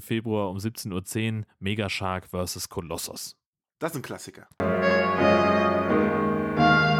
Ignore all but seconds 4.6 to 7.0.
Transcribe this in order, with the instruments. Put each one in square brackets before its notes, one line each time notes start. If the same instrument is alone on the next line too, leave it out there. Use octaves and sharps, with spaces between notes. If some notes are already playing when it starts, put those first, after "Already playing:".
Already playing: [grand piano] F#2 F3 G#3 C#4 F4
[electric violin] C#5
[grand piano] F#2 F3 G#3 C#4 F4 [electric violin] D#5
[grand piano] D#2 D#3 G#3
[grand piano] D#2 D#3 G#3 [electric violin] F5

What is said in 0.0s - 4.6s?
Februar um 17.10 Uhr Mega Shark vs. Kolossos. Das ist ein Klassiker.